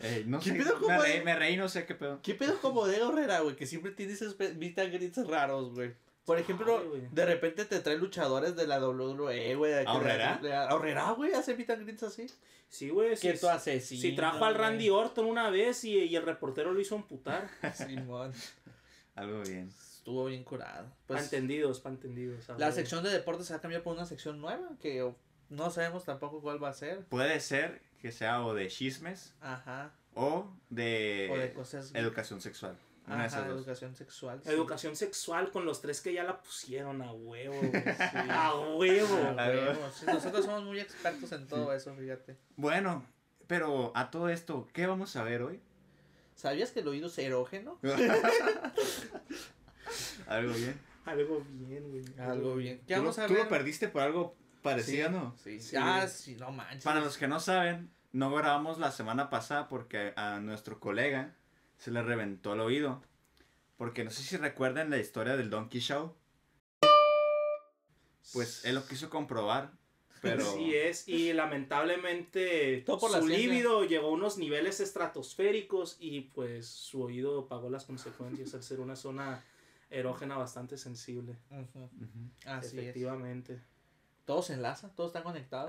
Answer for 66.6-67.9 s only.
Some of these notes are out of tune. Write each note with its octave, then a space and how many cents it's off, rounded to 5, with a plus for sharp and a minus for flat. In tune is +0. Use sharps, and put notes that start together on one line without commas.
D5 +20